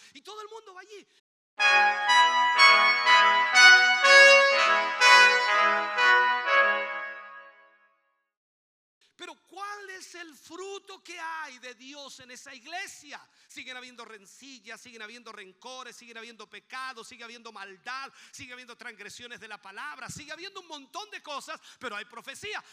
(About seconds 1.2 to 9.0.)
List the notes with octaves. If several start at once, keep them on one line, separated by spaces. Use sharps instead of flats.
G#3 C#4 F#4 G#5
B3 E4 B5
G#3 B3 E4 C#6
G#3 B3 E4 B5
B3 F#4 F#5
B3 F#4 C#5
G#3 B3 E4
G#3 C#4 F#4 B4
G#3 E4
B3 F#4 B4
G#3 E4 C#5